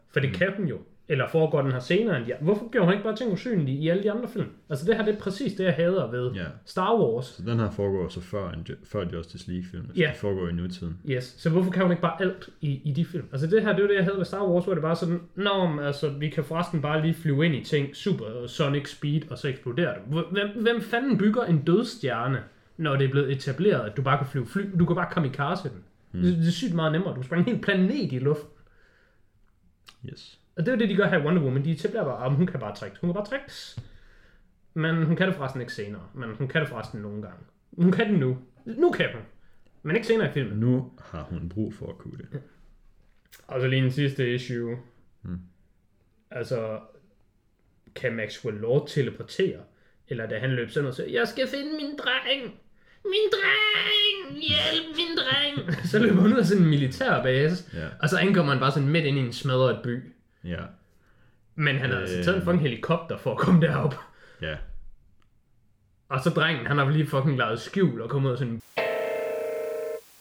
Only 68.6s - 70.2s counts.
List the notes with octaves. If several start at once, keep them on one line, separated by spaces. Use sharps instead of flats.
A4 A#4 C5 D#5 E5